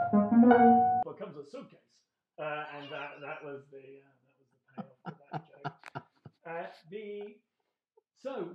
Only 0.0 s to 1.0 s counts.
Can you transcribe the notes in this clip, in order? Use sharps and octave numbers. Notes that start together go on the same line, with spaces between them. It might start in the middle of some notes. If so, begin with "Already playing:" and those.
Already playing: F5
G#3
A#3
B3
A#3 F#5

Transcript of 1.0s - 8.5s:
becomes a suitcase, uh, and that that was the uh, that the that joke. Uh, the so